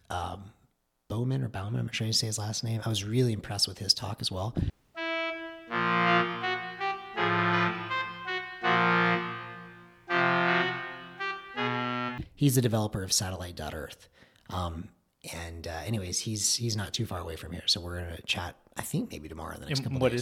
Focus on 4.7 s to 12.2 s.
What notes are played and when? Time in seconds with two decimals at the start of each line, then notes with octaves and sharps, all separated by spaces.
4.96 E4
5.69 A#2 F3
6.06 F4
6.42 F#4
6.80 G4
7.16 A2 F3 G#4
7.52 B4
7.90 C5
8.26 F#4
8.63 A#2 F3 F#4
10.09 C3 F3 G4
10.47 F#4
11.19 G4
11.56 B2 G#4